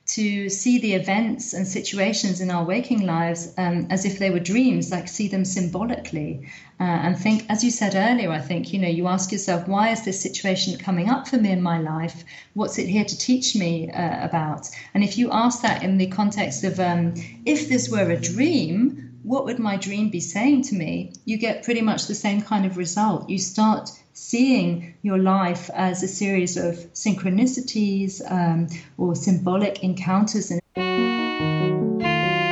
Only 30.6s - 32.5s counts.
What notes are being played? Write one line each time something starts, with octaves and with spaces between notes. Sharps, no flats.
F#3 F#4
A#3
D#4
D#3
F#3
A3
D#3 F4
F#3